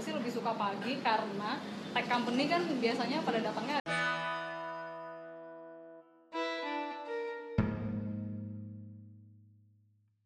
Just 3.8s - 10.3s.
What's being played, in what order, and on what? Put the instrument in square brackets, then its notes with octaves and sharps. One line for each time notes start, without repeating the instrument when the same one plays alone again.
[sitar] E3 B3 D5
[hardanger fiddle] E4 B4
D4
A#4
[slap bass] G#2 F3 A#3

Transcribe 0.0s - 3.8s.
sih lebih suka pagi karena tech company kan biasanya pada datangnya